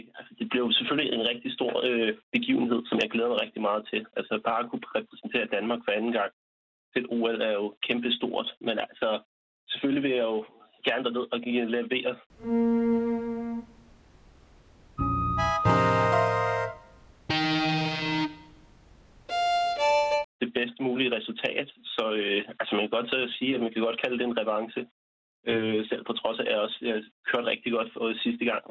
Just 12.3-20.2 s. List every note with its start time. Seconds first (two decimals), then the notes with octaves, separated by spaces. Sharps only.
12.41 A#3
14.99 E1 A#1 C#4 D#6
15.38 E5 G#5 B5
15.65 E2 A2 C3 F3 D4 A#4 C5 D#5
16.12 E5 F5 C6
17.30 D#4 G5
19.29 F5
19.77 D5 A5